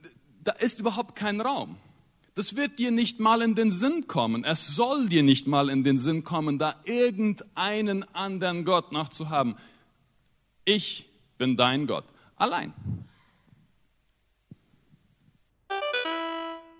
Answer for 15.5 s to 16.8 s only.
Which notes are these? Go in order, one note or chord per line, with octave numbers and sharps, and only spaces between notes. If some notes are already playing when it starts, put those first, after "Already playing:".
G4
D5
B4
E4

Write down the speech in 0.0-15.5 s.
Da ist überhaupt kein Raum. Das wird dir nicht mal in den Sinn kommen. Es soll dir nicht mal in den Sinn kommen, da irgendeinen anderen Gott noch zu haben. Ich bin dein Gott. Allein.